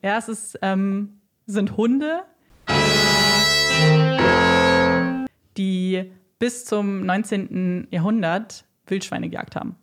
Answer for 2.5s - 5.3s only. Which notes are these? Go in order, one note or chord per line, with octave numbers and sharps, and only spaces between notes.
D2 G3 G#3 E5
D#3 C4
F1 F3 C#5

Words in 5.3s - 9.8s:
die bis zum 19. Jahrhundert Wildschweine gejagt haben.